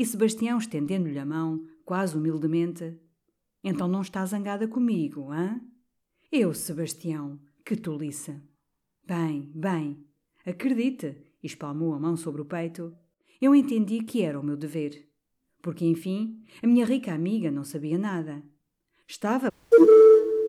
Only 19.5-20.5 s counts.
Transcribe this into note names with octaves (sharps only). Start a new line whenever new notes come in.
A#4
E4
A4